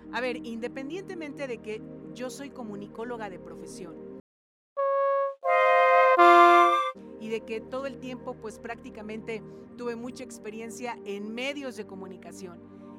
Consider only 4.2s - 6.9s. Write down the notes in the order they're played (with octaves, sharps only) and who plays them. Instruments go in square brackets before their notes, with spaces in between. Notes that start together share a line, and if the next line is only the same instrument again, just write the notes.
[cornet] C#5
[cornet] C5 [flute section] D#5 F5
[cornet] F4 [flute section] C5 D6